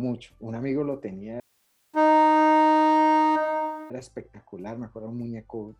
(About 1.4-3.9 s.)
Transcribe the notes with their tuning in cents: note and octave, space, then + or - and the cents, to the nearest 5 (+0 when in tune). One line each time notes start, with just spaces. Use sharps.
D#4 -5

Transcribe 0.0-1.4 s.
mucho. Un amigo lo tenía,